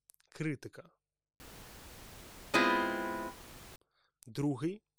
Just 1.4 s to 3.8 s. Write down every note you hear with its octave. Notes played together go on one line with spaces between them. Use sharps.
G#3 B3 C4 E4 F4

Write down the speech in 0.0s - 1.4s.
критика,